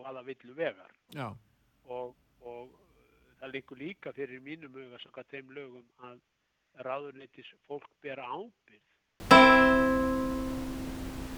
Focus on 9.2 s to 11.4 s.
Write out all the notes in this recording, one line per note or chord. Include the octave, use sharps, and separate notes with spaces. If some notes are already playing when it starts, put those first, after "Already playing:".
C4 E4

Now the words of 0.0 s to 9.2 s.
aða villu vegar. Og, og það líkur líka fyrir mínum huga samkvæmt þeim lögum að ráðuneytis fólk ber ábyrð